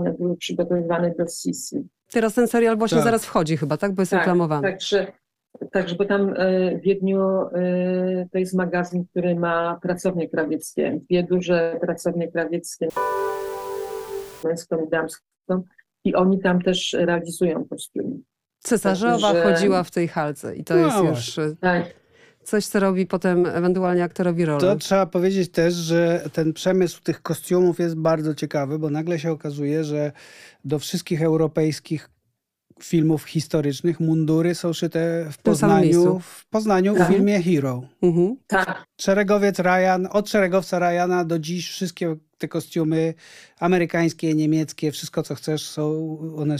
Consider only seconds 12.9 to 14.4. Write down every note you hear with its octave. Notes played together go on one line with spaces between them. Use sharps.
G4 A4 B4 D5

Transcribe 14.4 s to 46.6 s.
męską i damską i oni tam też realizują kostiumy. Cesarzowa Że- chodziła w tej halce i to No jest już Tak, coś, co robi potem ewentualnie aktorowi rolę. To trzeba powiedzieć też, że ten przemysł tych kostiumów jest bardzo ciekawy, bo nagle się okazuje, że do wszystkich europejskich filmów historycznych mundury są szyte w Poznaniu, w Poznaniu w Tak. filmie Hero. Mhm. tak. Szeregowiec Ryan, od szeregowca Ryana do dziś wszystkie te kostiumy amerykańskie, niemieckie, wszystko co chcesz, są one